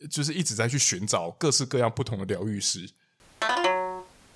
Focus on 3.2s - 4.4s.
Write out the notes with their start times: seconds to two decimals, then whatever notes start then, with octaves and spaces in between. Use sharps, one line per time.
3.42 A3
3.49 B3
3.57 F4
3.64 F#3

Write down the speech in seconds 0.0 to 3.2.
就是一直在去寻找各式各样不同的疗愈师，